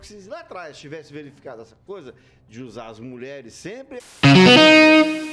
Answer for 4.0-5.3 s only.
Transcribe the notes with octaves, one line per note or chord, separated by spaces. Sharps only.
C#3
F#3
B3
D#4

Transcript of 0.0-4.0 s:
Que se lá atrás tivesse verificado essa coisa de usar as mulheres, sempre